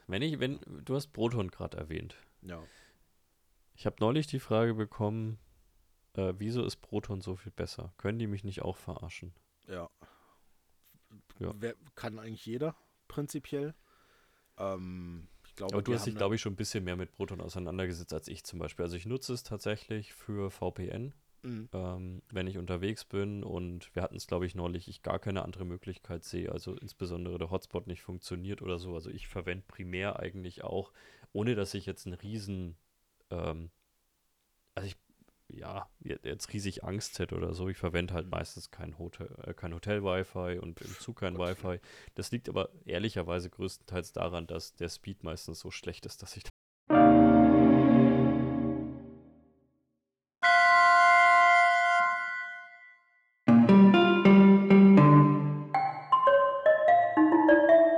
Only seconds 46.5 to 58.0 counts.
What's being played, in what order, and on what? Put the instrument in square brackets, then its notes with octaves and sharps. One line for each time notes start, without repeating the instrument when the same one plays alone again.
[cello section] D#2 C3 C#4 [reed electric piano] D#4 D5 F5
[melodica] F5 C6 [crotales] F#6 B6 C7
[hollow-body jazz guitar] A#2
G3
F4
G3
G3
D3
[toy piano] G5
C6
C#5
D#5
F5
D#4
E4
D5
E5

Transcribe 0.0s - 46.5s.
Wenn ich, wenn, du hast Proton gerade erwähnt. Ja. Ich habe neulich die Frage bekommen, äh, wieso ist Proton so viel besser? Können die mich nicht auch verarschen? Ja. ja. Wer, kann eigentlich jeder, prinzipiell. Ähm, ich glaube, Aber du hast dich, glaube ich, schon ein bisschen mehr mit Proton auseinandergesetzt als ich zum Beispiel. Also ich nutze es tatsächlich für VPN, mhm. ähm, wenn ich unterwegs bin und wir hatten es, glaube ich, neulich, ich gar keine andere Möglichkeit sehe, also insbesondere der Hotspot nicht funktioniert oder so. Also ich verwende primär eigentlich auch, ohne dass ich jetzt einen riesen, ähm, also ich ja, jetzt riesig Angst hätte oder so. Ich verwende halt mhm. meistens kein Hotel, äh, kein Hotel-Wi-Fi und im Zug kein Wi-Fi. Das liegt aber ehrlicherweise größtenteils daran, dass der Speed meistens so schlecht ist, dass ich